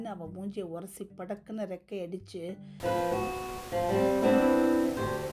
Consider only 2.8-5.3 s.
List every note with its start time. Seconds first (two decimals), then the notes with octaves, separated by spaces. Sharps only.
2.83 F3 B4
3.11 B3 F#4
3.72 F3
3.89 G3 C4
4.22 E3 B3 C4 D4 E4
4.97 D2 G4 C5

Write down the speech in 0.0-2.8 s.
அவன் மூஞ்சியை உரசி படக்குன்னு ரெக்கை அடித்து